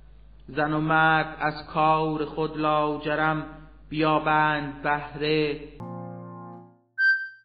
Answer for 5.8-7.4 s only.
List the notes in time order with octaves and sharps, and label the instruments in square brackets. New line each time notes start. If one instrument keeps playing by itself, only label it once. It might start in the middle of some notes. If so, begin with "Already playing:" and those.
Already playing: [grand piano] A#2 F3 C4 F4
[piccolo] G6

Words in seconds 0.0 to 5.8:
زن و مرد از کار خود لاجرم بیابند بهره